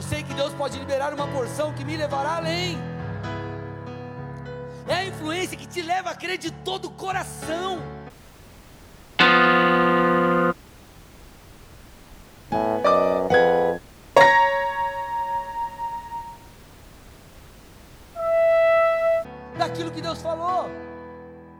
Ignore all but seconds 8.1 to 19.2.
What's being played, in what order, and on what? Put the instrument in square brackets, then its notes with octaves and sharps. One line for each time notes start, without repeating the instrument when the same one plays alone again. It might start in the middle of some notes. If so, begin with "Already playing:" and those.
[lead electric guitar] F3 B3
[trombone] A2 [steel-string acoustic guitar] B3 [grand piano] G#5
[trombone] F#2 [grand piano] D5 D#5 D6
[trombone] F2 [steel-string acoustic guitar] G#4 B4 [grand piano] F#5 G#6
[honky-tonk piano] C#5 A#6 [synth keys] A#5
[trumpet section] E5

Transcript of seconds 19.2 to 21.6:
daquilo que Deus falou.